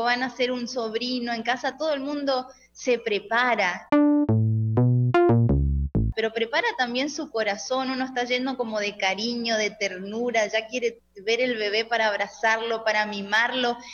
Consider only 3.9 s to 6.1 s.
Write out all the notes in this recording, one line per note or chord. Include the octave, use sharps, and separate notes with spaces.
D4
A2
B2
F4
A#2
C#2
A1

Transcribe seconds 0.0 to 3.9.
van a ser un sobrino, en casa todo el mundo se prepara,